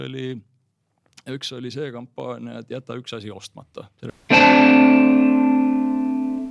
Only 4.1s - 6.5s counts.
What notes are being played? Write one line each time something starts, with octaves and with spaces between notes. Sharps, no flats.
A3 C4 D4 C5 G#5 A5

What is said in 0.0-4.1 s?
oli üks oli see kampaania, et jäta üks asi ostmata, see